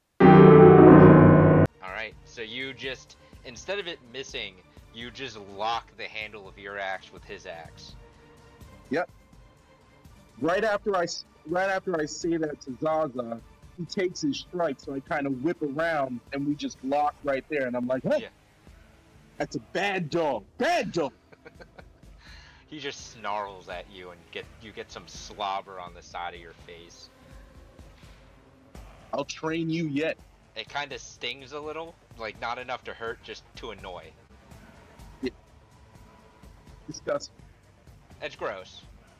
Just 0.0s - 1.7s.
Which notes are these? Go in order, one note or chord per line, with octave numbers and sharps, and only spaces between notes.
F#2 D#3 F#3 G4
A4
G4
F#4
D#4
G1 F#2 D#3 B3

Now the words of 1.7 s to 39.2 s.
All right. So you just instead of it missing, you just lock the handle of your axe with his axe. Yep. Right after I, right after I say that to Zaza, he takes his strike, so I kind of whip around and we just lock right there. And I'm like, hey, Yeah. that's a bad dog, bad dog. He just snarls at you and get you get some slobber on the side of your face. I'll train you yet. It kind of stings a little, like not enough to hurt, just to annoy. Disgusting. It's gross.